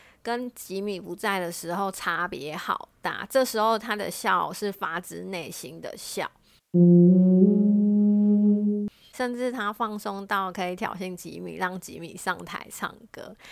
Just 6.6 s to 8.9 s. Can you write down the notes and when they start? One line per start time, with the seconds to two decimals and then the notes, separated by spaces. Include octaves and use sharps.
6.74 F3
7.08 F#3
7.42 G#3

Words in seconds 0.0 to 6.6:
跟吉米不在的时候差别好大。这时候他的笑是发自内心的笑，